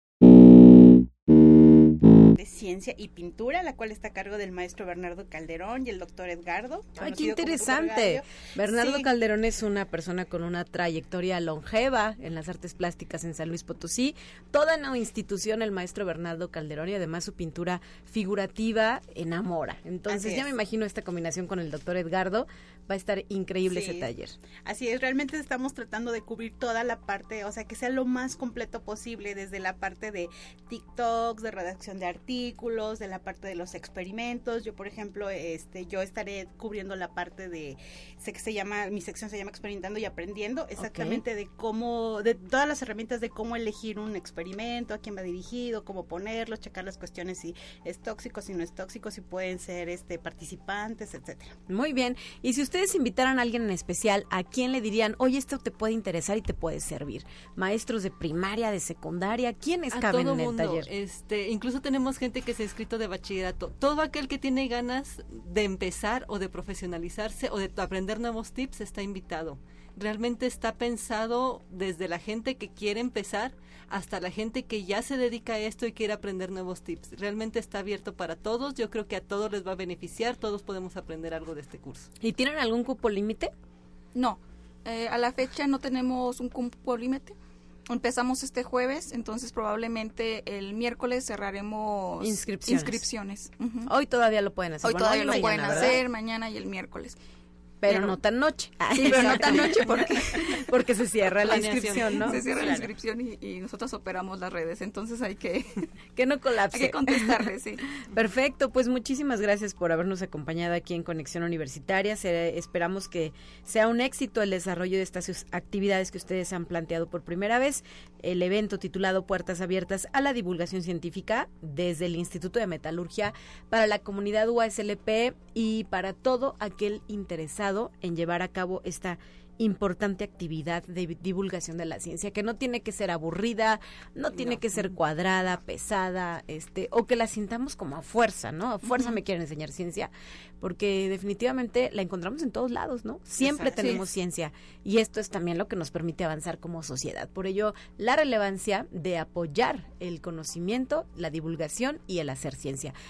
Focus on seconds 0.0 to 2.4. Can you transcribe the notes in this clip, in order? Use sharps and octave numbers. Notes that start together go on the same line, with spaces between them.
B1
D#2
A1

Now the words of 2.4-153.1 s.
de ciencia y pintura, la cual está a cargo del maestro Bernardo Calderón y el doctor Edgardo. Ay, qué interesante. Bernardo Calderón es una persona con una trayectoria longeva en las artes plásticas en San Luis Potosí. Toda una institución, el maestro Bernardo Calderón, y además su pintura figurativa enamora. Entonces ya me imagino esta combinación con el doctor Edgardo. Va a estar increíble ese taller. Así es, realmente estamos tratando de cubrir toda la parte, o sea, que sea lo más completo posible, desde la parte de TikToks, de redacción de artículos, de la parte de los experimentos. Yo, por ejemplo, este, yo estaré cubriendo la parte de se llama, mi sección se llama Experimentando y Aprendiendo, exactamente de cómo, de todas las herramientas de cómo elegir un experimento, a quién va dirigido, cómo ponerlo, checar las cuestiones si es tóxico, si no es tóxico, si pueden ser este participantes, etcétera. Muy bien. Y si ustedes invitaran a alguien en especial, ¿a quién le dirían, oye, esto te puede interesar y te puede servir? Maestros de primaria, de secundaria, ¿quiénes caben en el taller? Este, incluso tenemos gente que se ha inscrito de bachillerato. Todo aquel que tiene ganas de empezar o de profesionalizarse o de aprender nuevos tips está invitado. Realmente está pensado desde la gente que quiere empezar hasta la gente que ya se dedica a esto y quiere aprender nuevos tips. Realmente está abierto para todos. Yo creo que a todos les va a beneficiar. Todos podemos aprender algo de este curso. ¿Y tienen algún cupo límite? No. Eh, a la fecha no tenemos un cupo límite. Empezamos este jueves, entonces probablemente el miércoles cerraremos inscripciones. Hoy todavía lo pueden hacer. Hoy todavía lo pueden hacer, mañana y el miércoles pero, no tan noche. Sí, pero no tan noche porque, porque se cierra la inscripción, ¿no? Se cierra la inscripción y, nosotros operamos las redes, entonces hay que... que no colapse. Hay que contestarle, sí. Perfecto, pues muchísimas gracias por habernos acompañado aquí en Conexión Universitaria. esperamos que sea un éxito el desarrollo de estas actividades que ustedes han planteado por primera vez. El evento titulado Puertas Abiertas a la Divulgación Científica desde el Instituto de Metalurgia para la comunidad UASLP y para todo aquel interesado en llevar a cabo esta importante actividad de divulgación de la ciencia, que no tiene que ser aburrida, no tiene que ser cuadrada, pesada, este, o que la sintamos como a fuerza, ¿no? A fuerza me quieren enseñar ciencia, porque definitivamente la encontramos en todos lados, ¿no? Siempre tenemos ciencia y esto es también lo que nos permite avanzar como sociedad. Por ello, la relevancia de apoyar el conocimiento, la divulgación y el hacer ciencia.